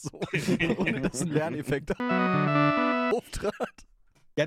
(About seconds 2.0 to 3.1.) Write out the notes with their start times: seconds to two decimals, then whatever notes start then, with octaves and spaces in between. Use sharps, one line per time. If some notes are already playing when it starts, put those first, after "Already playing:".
Already playing: B3
2.09 F#3 E5
2.19 D#5
2.33 D3
2.47 E5
2.55 D4
2.77 B3